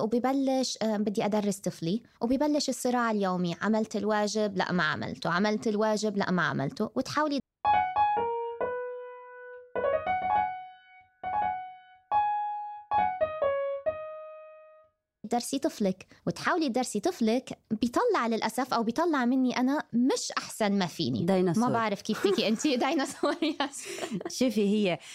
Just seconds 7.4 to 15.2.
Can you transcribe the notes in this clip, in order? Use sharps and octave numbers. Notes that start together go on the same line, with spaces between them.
G#5
F#5
G#5
A#4
B4
B4
C#5
D#5
F#5
F#5
G#5
F#5
F#5
G#5
F#5
G#5
G#5
F#5
D#5
C#5
D#5